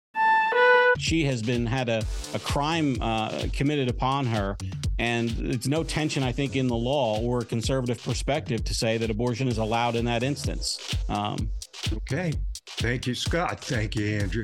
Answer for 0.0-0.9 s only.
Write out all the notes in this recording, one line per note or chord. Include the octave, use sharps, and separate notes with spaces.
A5
B4